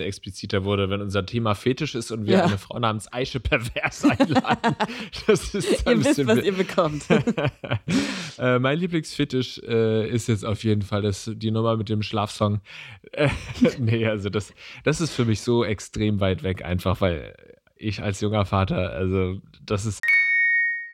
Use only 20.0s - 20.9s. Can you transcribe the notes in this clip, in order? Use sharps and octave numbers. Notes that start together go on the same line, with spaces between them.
A#6
C#7
A#6